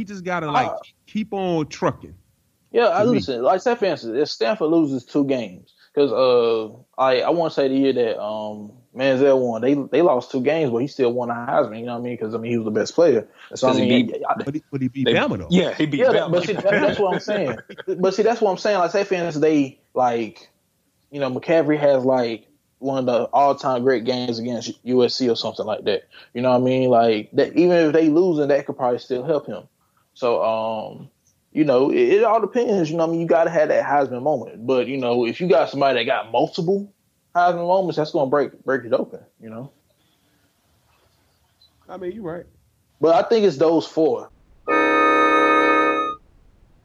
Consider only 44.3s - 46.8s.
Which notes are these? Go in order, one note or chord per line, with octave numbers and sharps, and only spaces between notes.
C#2 D#4 A4 D#6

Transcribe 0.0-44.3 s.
He just gotta like Uh, keep on trucking. Yeah, I me. listen. Like say for instance, if Stanford loses two games, because uh, I I want to say the year that um Manziel won, they they lost two games, but he still won a Heisman. You know what I mean? Because I mean he was the best player. So I 'cause he mean, beat- I- But he, but he beat They- Bama though. Yeah, he beat yeah, that, Bama. but see, that, that's what I'm saying. But see, that's what I'm saying. Like say for instance, they like, you know, McCaffrey has like one of the all time great games against USC or something like that. You know what I mean? Like that, even if they losing, that could probably still help him. So, um, you know, it, it all depends. You know, what I mean, you got to have that Heisman moment. But you know, if you got somebody that got multiple Heisman moments, that's going to break break it open. You know. I mean, you're right. But I think it's those four.